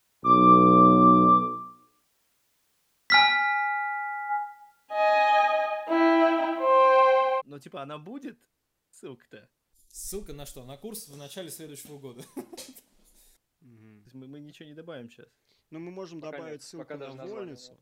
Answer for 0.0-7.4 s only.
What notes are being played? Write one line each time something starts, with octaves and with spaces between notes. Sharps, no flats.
B1 D6
G#5 F6 B6
D#5 G#5
E4 G5
C5 G5